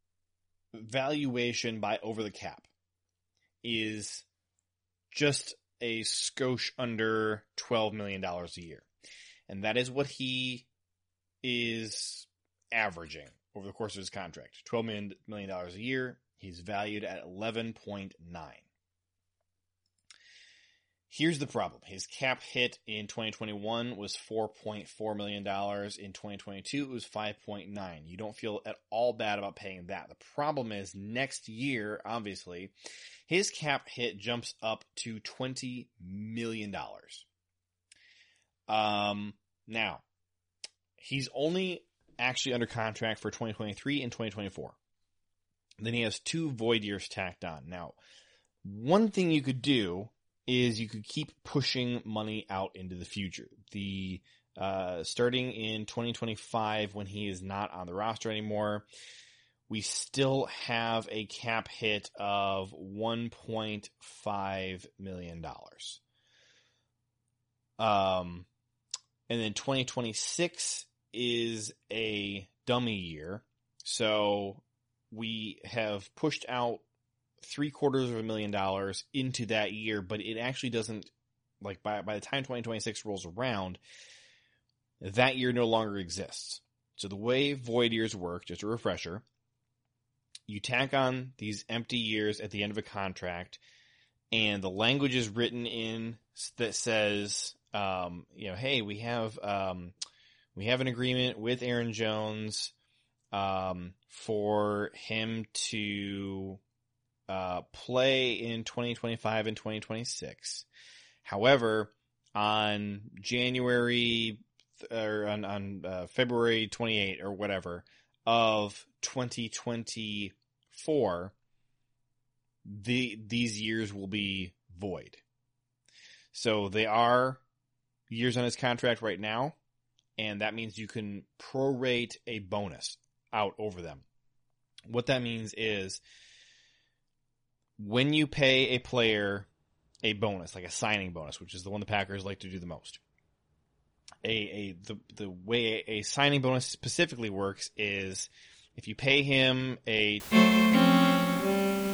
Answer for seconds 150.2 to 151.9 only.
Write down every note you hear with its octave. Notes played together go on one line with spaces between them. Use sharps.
F#3 A3 C5
F3 C4 C#4
G3